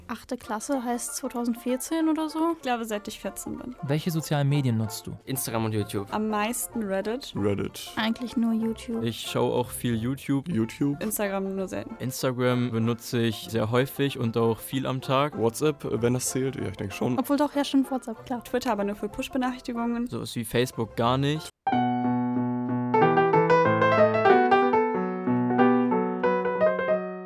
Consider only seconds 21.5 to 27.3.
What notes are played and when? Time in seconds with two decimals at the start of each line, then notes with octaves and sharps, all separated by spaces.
21.67 G5
21.72 B2 F#5
22.04 B2
22.36 B2
22.69 B2
22.94 A4
23.01 E3 G4
23.17 G4
23.33 E3 A4
23.50 B4
23.65 A2 C5
23.82 C5
23.92 E5
23.97 A3 D#5
24.14 E5
24.25 G4
24.30 B3 F#4
24.51 G4
24.62 B3
24.73 A4
24.94 F#3
25.27 B2
25.50 F#4
25.58 B3 G4
25.91 F#3 A4
26.23 F#3 B4
26.45 B4
26.55 F#3
26.61 D#5
26.66 C5
26.79 C5
26.88 F#3 D#5